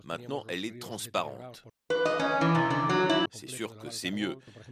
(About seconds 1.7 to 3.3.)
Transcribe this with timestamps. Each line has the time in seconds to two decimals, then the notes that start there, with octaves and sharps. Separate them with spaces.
1.90 B4
2.05 D#5
2.19 C#4
2.41 E3
2.55 C3
2.70 D3
2.89 F#3
3.09 E4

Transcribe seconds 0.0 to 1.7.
Maintenant, elle est transparente.